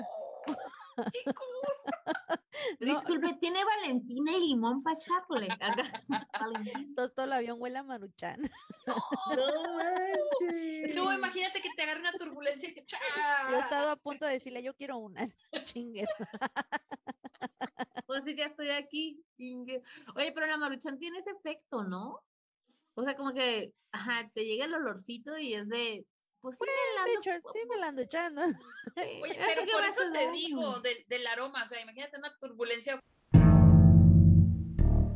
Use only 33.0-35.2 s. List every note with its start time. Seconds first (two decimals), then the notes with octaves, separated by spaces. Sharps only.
33.34 F#1 E2 A2 D#3
34.79 D1